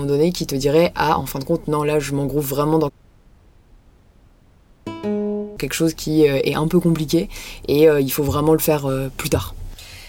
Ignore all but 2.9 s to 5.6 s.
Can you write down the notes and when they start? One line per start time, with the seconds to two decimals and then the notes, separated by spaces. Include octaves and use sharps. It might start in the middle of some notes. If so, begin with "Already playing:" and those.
4.87 E4
5.03 G#3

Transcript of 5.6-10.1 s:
quelque chose qui euh, est un peu compliqué et euh, il faut vraiment le faire euh, plus tard.